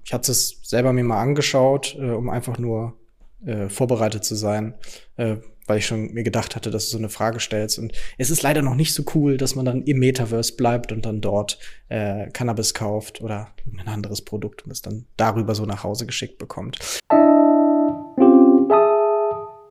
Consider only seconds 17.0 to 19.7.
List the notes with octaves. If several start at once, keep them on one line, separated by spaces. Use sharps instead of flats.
D4 E4 D#5 E5 A5
C4 C#4 F4 G4
G#4 E5 A5 D#6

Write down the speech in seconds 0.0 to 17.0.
Ich hatte es selber mir mal angeschaut, äh, um einfach nur äh, vorbereitet zu sein. Äh, weil ich schon mir gedacht hatte, dass du so eine Frage stellst. Und es ist leider noch nicht so cool, dass man dann im Metaverse bleibt und dann dort äh, Cannabis kauft oder ein anderes Produkt und es dann darüber so nach Hause geschickt bekommt.